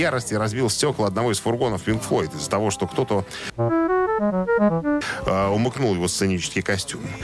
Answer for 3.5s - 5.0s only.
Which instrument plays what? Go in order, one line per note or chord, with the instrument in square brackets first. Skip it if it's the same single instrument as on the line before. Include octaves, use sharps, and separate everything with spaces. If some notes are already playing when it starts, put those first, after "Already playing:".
[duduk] A#2
E4
F#4
A4
G#3
F#3
A#4
G#3
E3
D4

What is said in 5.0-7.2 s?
э, умыкнул его сценический костюм.